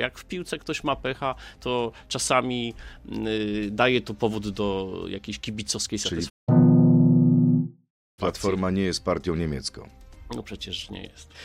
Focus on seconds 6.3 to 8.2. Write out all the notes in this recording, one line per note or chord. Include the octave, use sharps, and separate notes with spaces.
B2 D#3 F3 B3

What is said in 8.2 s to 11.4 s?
Czyli Platforma nie jest partią niemiecką. No przecież nie jest.